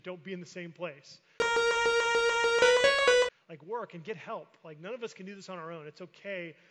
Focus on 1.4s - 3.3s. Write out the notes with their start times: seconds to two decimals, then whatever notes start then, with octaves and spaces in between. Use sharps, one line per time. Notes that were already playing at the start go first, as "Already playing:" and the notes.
Already playing: A#4
2.62 B4
2.84 C#5
3.08 B4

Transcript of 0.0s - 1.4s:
Don't be in the same place.